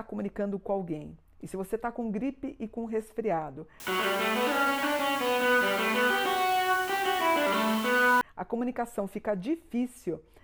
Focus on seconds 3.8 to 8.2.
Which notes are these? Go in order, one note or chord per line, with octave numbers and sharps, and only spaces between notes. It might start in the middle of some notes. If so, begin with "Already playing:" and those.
F#3
A3
G3
A3
B3
D4
C#4
C#4
C#4
D4
C#4
B3
B3
G3
A3
B3
G4
F#4
G4
F#4
E4
D4
G3
A3
B3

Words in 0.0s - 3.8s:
comunicando com alguém, e se você está com gripe e com resfriado,